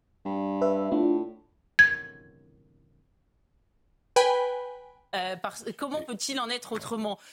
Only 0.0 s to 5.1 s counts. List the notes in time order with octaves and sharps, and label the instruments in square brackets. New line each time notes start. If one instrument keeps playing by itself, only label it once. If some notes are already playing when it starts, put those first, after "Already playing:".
[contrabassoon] G2
[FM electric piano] B4 E5
[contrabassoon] A2 [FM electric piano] D4 F4
[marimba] G#6
[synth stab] B4 G5 G#5 B5